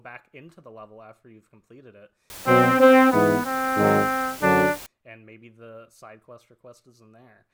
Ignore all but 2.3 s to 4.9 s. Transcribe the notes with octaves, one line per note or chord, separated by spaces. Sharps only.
B2 F#3 C4
C4
G#2 E3 B3
C4
G#2 D#3 F#3
F#2 D3 F#3 D4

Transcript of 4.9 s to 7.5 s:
and maybe the side quest request is in there.